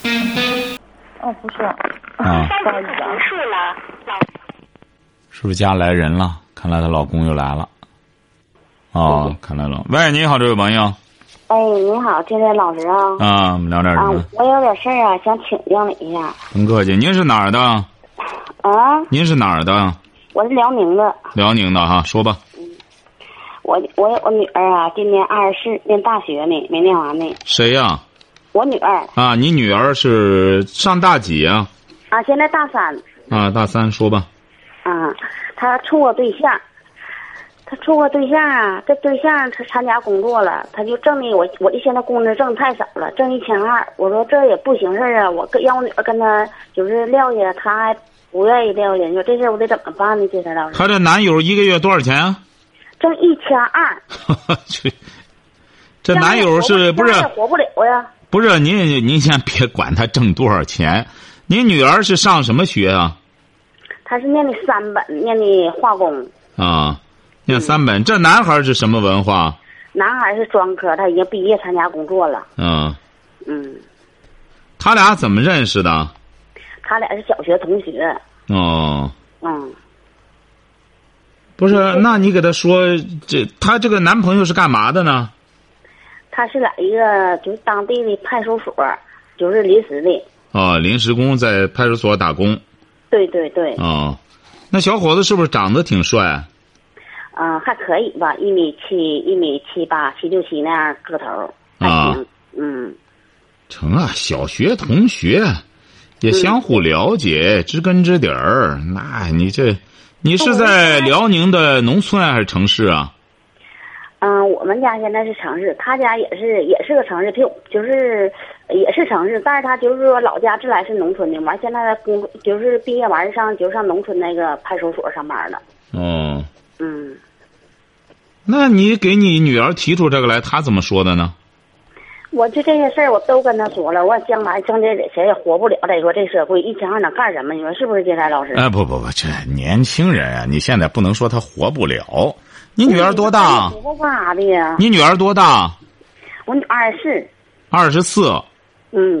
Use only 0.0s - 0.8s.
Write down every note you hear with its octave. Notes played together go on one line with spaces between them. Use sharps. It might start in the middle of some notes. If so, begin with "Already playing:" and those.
A#3
B3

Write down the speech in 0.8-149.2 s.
哦，不是。啊， 不好意思啊。结束了，老是不是家来人了？看来她老公又来了。哦，看来了。喂，你好，这位朋友。哎，你好，金山老师啊。啊，我们聊点什啊么？，我有点事儿啊，想请教你一下。甭客气，您是哪儿的？啊，您是哪儿的？我是辽宁的，辽宁的哈，说吧。我我我女儿啊，今年二十四，念大学呢，没念完呢。谁呀、我女儿啊？你女儿是上大几呀、啊，现在大三啊？大三，说吧。啊，她处过对象，她处过对象啊，这对象他参加工作了，他就挣的我我就现在工资挣太少了，挣一千二。我说这也不行事儿啊，我跟让我女儿跟他就是撂下，他还不愿意撂下。你说这事儿我得怎么办呢？金山老师，她这男友一个月多少钱啊？挣一千二，去，这男友是不是活不了呀？不是您？您先别管他挣多少钱。您女儿是上什么学啊？她是念的三本，念的化工。啊，念三本。这男孩是什么文化？男孩是专科，他已经毕业参加工作了。嗯，嗯，他俩怎么认识的？他俩是小学同学。哦，嗯，不是，那你给他说，这他这个男朋友是干嘛的呢？他是在一个就是当地的派出所，就是临时的。哦，临时工在派出所打工。对对对，哦，那小伙子是不是长得挺帅？嗯、还可以吧，一米七、一米七八、七六七那样个头，还啊行。嗯，成啊，小学同学，也相互了解，知根知底儿。那你这，你是在辽宁的农村还是城市啊？嗯、我们家现在是城市，他家也是也是个城市，就就是也是城市，但是他就是说老家自来是农村的，完现在工作就是毕业完上就上农村那个派出所上班了。哦，嗯，那你给你女儿提出这个来，她怎么说的呢？我就这些事儿我都跟他说了，我将来挣这谁也活不了。再说这社会一天二能干什么？你说是不是，金山老师？哎，不不不，这年轻人啊，你现在不能说他活不了。你女儿多大？活干啥的呀？你女儿多大？我女二十四。二十四。嗯。